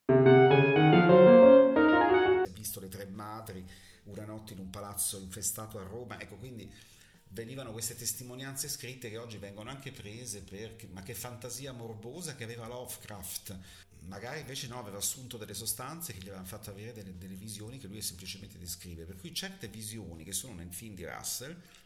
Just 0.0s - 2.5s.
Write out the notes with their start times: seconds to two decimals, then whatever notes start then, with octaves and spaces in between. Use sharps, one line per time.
0.09 C3
0.26 C3 F#5
0.50 C#3 G#5
0.76 D#3 F#5
0.92 F3 F5
1.09 F#3 C5
1.26 A#3
1.42 C#4
1.76 D#4 A#4
1.88 A#4
1.93 F4
2.01 G#4
2.09 F#4 F#5
2.26 F#4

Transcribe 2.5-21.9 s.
è visto le tre madri una notte in un palazzo infestato a Roma, ecco quindi venivano queste testimonianze scritte che oggi vengono anche prese per ma che fantasia morbosa che aveva Lovecraft magari invece no aveva assunto delle sostanze che gli avevano fatto avere delle, delle visioni che lui semplicemente descrive. Per cui certe visioni che sono nel film di Russell